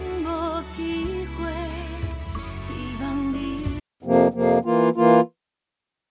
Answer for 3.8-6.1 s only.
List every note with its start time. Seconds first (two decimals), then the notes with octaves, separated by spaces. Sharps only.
4.03 F2 C3 F3 A#3
4.33 F2 C3 F3 A#3
4.65 E3 A#3 F4
4.96 E3 A#3 F4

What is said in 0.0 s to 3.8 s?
无机会，希望你